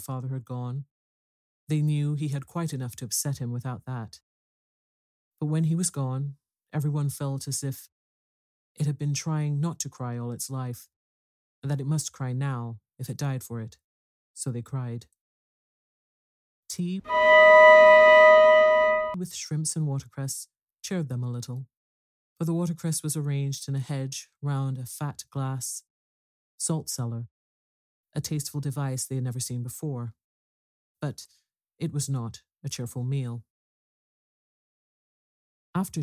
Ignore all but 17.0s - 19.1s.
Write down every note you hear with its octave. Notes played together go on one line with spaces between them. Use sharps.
D#5 B5